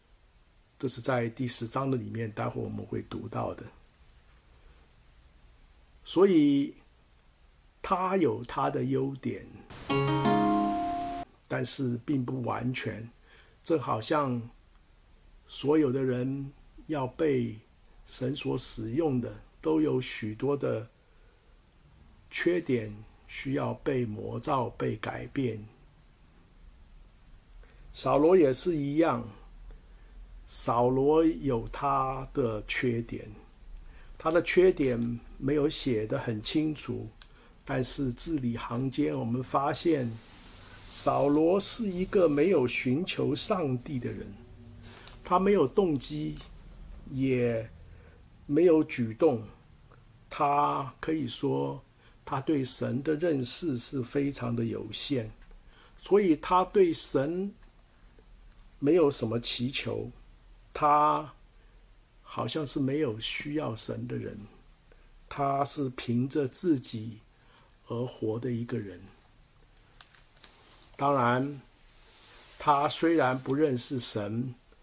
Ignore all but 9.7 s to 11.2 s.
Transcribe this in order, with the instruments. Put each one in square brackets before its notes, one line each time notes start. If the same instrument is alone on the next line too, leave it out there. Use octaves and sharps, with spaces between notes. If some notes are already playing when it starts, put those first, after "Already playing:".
[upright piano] C#3 [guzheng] C#4
[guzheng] D#4
[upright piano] G#3 [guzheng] F4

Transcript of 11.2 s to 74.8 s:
但是并不完全。正好像所有的人要被神所使用的，都有许多的缺点，需要被磨造、被改变。扫罗也是一样。扫罗有他的缺点，他的缺点没有写得很清楚，但是字里行间我们发现，扫罗是一个没有寻求上帝的人，他没有动机，也没有举动，他可以说他对神的认识是非常的有限，所以他对神没有什么祈求。他好像是没有需要神的人，他是凭着自己而活的一个人。当然，他虽然不认识神，